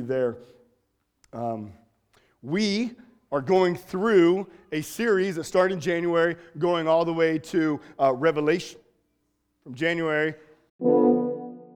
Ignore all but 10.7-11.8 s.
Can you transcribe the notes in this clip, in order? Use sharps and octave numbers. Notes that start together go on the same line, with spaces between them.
D3 F3 B3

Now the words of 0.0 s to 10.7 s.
there. Um, we are going through a series that started in January, going all the way to uh, Revelation. From January,